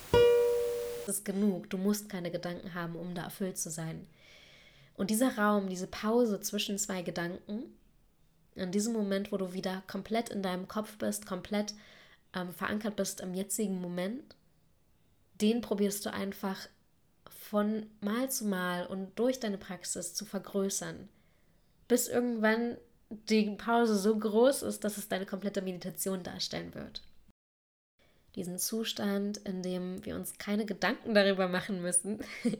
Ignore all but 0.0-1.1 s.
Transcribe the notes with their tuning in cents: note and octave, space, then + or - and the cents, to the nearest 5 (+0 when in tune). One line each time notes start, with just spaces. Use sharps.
A#4 +45 D5 -15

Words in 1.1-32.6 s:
ist genug. Du musst keine Gedanken haben, um da erfüllt zu sein. Und dieser Raum, diese Pause zwischen zwei Gedanken, In diesem Moment, wo du wieder komplett in deinem Kopf bist, komplett ähm, verankert bist im jetzigen Moment, den probierst du einfach von Mal zu Mal und durch deine Praxis zu vergrößern, bis irgendwann die Pause so groß ist, dass es deine komplette Meditation darstellen wird. Diesen Zustand, in dem wir uns keine Gedanken darüber machen müssen,